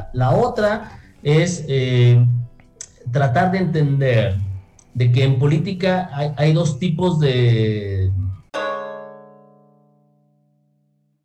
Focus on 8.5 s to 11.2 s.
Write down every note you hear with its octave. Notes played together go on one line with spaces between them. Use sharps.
D3 G#3 C#5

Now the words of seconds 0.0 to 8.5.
La, otra es eh, tratar de entender de que en política hay, dos tipos de,